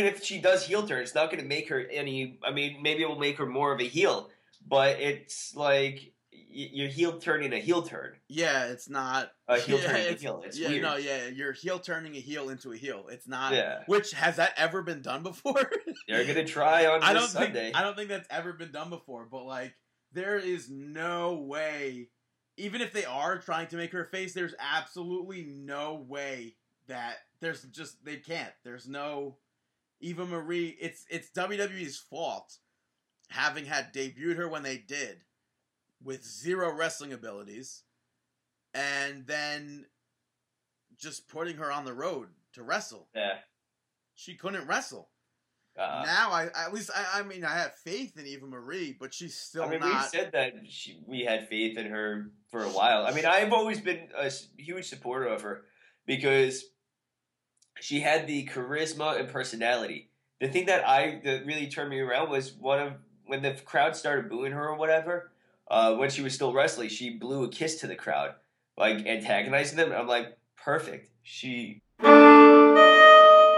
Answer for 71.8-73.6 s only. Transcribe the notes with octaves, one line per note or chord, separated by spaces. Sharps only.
A3 D4
D#5